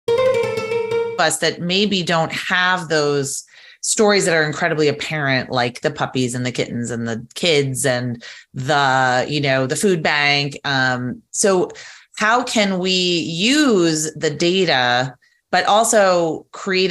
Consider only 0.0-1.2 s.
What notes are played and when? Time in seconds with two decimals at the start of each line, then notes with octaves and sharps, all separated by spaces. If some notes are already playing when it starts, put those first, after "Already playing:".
0.08 A#4
0.18 C5
0.26 B4
0.34 A#4
0.43 A4
0.57 A4
0.71 A#4
0.91 A#4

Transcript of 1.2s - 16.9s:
us that maybe don't have those stories that are incredibly apparent like the puppies and the kittens and the kids and the you know the food bank um so how can we use the data but also create